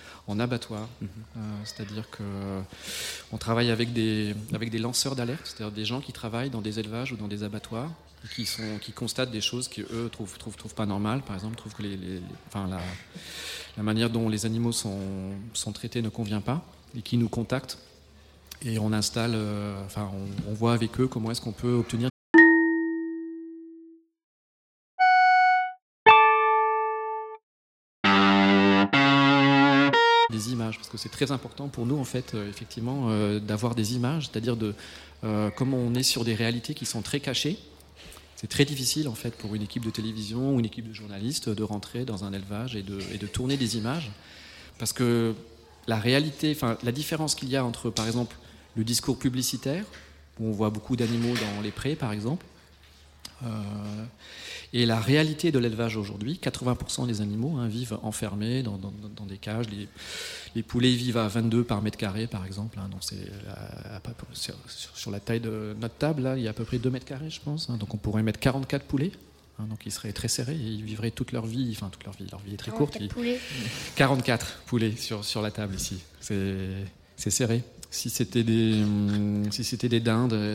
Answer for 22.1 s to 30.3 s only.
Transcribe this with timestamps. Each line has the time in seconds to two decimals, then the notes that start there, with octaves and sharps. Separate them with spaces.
22.34 E4 A#6
25.00 F#5
26.06 A4 A5 D6
28.05 G2
28.94 C#3
29.94 A#4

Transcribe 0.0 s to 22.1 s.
en abattoir, Euh, c'est-à-dire que euh, on travaille avec des, avec des lanceurs d'alerte, c'est-à-dire des gens qui travaillent dans des élevages ou dans des abattoirs, qui sont, qui constatent des choses qui eux trouvent, trouvent, trouvent pas normales. Par exemple, trouvent que les, les- les- enfin la, la manière dont les animaux sont, sont traités ne convient pas et qui nous contactent. Et on installe, euh, enfin, on, on voit avec eux comment est-ce qu'on peut obtenir